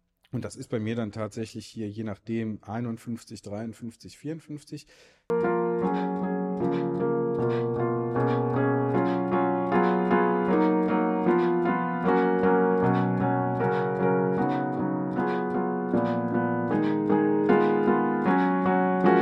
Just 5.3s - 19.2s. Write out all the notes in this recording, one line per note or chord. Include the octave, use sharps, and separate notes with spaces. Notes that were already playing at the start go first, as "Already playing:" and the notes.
Already playing: F3 A#3 F4 A#4
F3 A#3 F4 A#4
F#3 C#4 G#4
F#3 C#4 G#4
C#3 F3 A#3
C#3 F3 A#3
B2 A#3 F4
B2 A#3 F4
B2 A#3 C#4 G#4
B2 A#3 C#4 G#4
F#3 C#4 F4
F#3 C#4 F4
F#3 B3 F4 G#4
F#3 B3 F4 G#4
F#3 A#3 D#4
F#3 A#3 D#4
F3 B3 F4
F3 B3 F4
F#3 A#3 C#4 F#4
F#3 A#3 C#4 F#4
B2 F#3 C#4 F#4
B2 F#3 C#4 F#4
C#3 F#3 C#4 F#4 A#4
C#3 F#3 C#4 F#4 A#4
C#3 F#3 B3 D#4 F#4
C#3 F#3 B3 D#4 F#4
F#3 B3 F4 G#4
F#3 B3 F4 G#4
A#2 F3 B3
A#2 F3 B3
D#3 G#3 D#4 G#4
D#3 G#3 D#4 G#4
D#3 G#3 B3 F4
D#3 G#3 B3 F4
F#3 C#4 F#4
F#3 C#4 F#4
F3 G#3 C#4 F#4 A#4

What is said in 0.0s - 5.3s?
Und das ist bei mir dann tatsächlich hier je nachdem 51, 53, 54